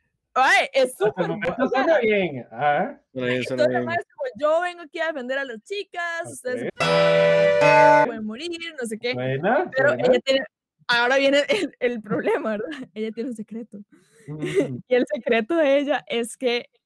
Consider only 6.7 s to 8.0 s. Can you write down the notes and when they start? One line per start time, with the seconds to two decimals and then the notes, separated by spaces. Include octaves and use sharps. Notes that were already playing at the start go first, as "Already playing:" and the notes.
6.80 E2 E3 B4 D5 E5
7.61 D3 D#5 A5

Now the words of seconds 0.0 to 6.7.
Ay, es súper suena bien. ¿Ah? Entonces, la mae es como, yo vengo aquí a defender a las chicas, ustedes se